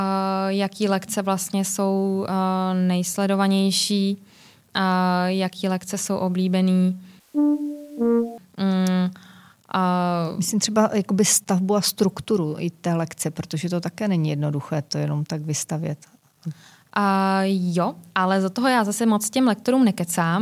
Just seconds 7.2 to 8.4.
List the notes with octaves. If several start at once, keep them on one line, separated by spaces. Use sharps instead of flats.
D4
A#3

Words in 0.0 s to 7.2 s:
jaký lekce vlastně jsou nejsledovanější, jaký lekce jsou oblíbený.